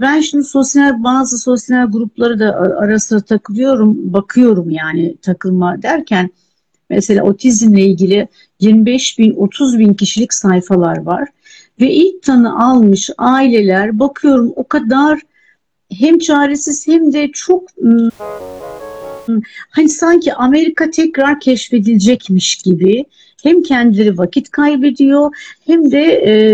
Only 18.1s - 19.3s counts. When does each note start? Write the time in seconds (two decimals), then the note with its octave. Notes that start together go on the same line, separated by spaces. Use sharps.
18.19 C#3 E3 G#3
18.39 F#2
18.60 C#3 E3 G#3
18.80 G#2 A4 C#5
19.00 D#3 F#3 C#4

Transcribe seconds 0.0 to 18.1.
Ben şimdi sosyal bazı sosyal grupları da ara sıra takılıyorum, bakıyorum yani takılma derken mesela otizmle ilgili 25 bin 30 bin kişilik sayfalar var ve ilk tanı almış aileler bakıyorum o kadar hem çaresiz hem de çok